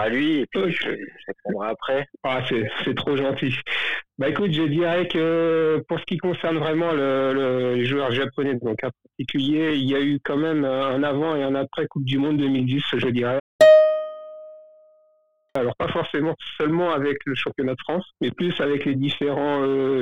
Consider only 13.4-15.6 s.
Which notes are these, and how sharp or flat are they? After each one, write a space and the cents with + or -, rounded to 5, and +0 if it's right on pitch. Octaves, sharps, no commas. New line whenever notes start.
D#5 -5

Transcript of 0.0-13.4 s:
à lui, et puis je, répondrai après. Ah, c'est trop gentil. Bah écoute, je dirais que pour ce qui concerne vraiment le, les joueurs japonais, donc en particulier, il y a eu quand même un avant et un après Coupe du Monde 2010, je dirais.